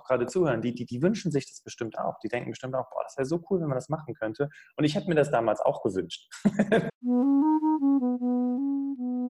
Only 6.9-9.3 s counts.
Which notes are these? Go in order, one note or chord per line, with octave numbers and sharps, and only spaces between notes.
B3
C#4
D#4
D#4
C#4
B3
B3
C#4
B3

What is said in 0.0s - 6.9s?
gerade zuhören, die, die, die wünschen sich das bestimmt auch. Die denken bestimmt auch, boah, das wäre so cool, wenn man das machen könnte. Und ich hätte mir das damals auch gewünscht, wenn